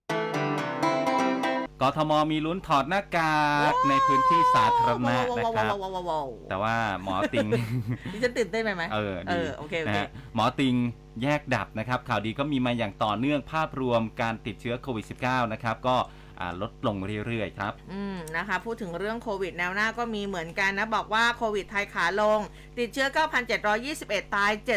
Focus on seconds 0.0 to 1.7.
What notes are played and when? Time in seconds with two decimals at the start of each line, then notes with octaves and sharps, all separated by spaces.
0.09 E3 A3
0.34 D3 G3
0.58 C3 E3
0.83 C4 E4
1.07 C4 E4
1.18 G3 C4
1.43 C4 E4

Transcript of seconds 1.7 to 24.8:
กทมมีลุ้นถอดหน้ากากในพื้นที่สาธารณะนะครับว้าวว้าวว้าวว้าวแต่ว่าหมอติงดิฉันตื่นเต้นไปไหมเออเอดีอโอเคโอนะเคฮะหมอติง แยกดับนะครับ ข่าวดีก็มีมาอย่างต่อเนื่องภาพรวมการติดเชื้อโควิด -19 นะครับก็อ่า ลดลงเรื่อยๆครับอืมนะคะพูดถึงเรื่องโควิดแนวหน้าก็มีเหมือนกันนะบอกว่าโควิดไทยขาลงติดเชื้อ 9,721 ตาย